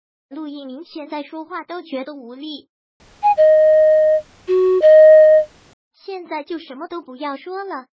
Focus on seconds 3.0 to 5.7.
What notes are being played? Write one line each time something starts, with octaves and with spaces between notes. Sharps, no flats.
G#5
D#5
F#4
D#5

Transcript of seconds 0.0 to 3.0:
陆一鸣现在说话都觉得无力，